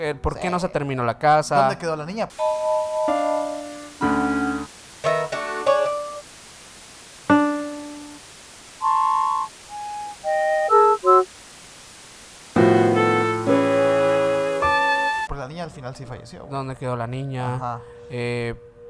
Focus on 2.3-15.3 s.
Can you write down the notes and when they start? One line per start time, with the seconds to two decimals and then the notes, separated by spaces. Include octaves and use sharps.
2.39 D#5 A5 B5
3.08 D4 F5
4.01 D2 D3 C#4 F#5 B5
5.04 D#3 B3 E5 A#5
5.32 A3 D4 F#4
5.66 D4 G#4 C#5 D5
5.86 D5
7.30 D4
8.81 A5 A#5 C6 C#6
9.68 G#5
10.23 D#5 G5
10.70 G#4 A#4 A5 E6
11.05 F#4 C#5 C6 E6
12.56 A2 D#3 F3 B3 F#4 C5
12.94 A4
13.47 E3 C#4 G#4 B4 C#5
14.62 A5 D6